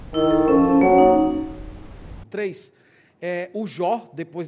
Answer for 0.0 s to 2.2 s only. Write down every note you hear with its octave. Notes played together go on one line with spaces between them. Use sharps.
D#3 E4
A4
F3 C#4
C#4
F#3 A#3
D#4